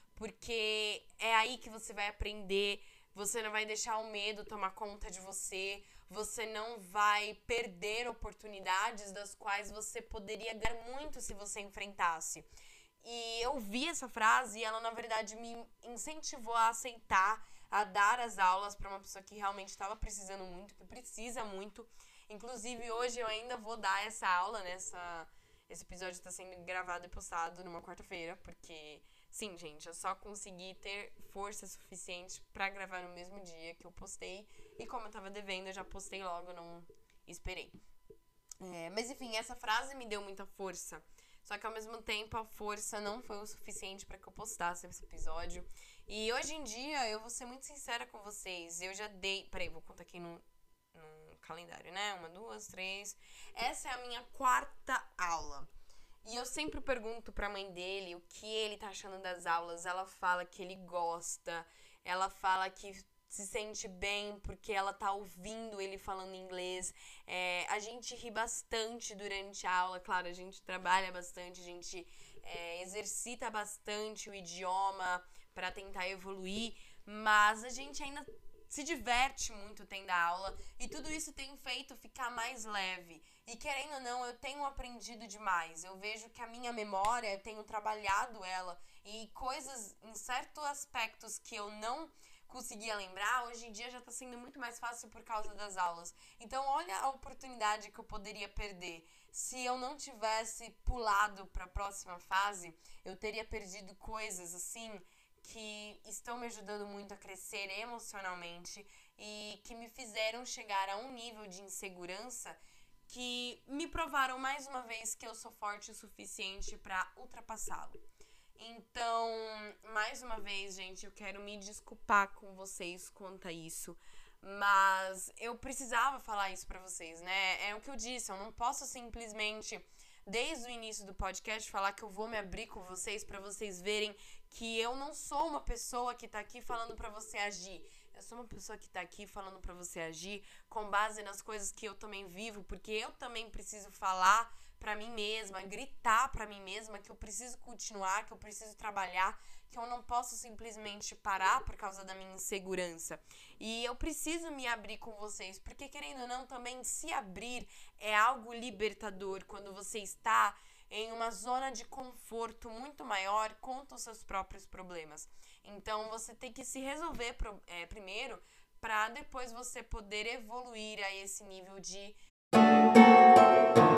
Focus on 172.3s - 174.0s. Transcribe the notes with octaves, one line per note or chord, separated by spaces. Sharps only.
A3 D4 F#4 G#4
A#3 C4 F#4 A4
C4 E5
F2 D3 D#3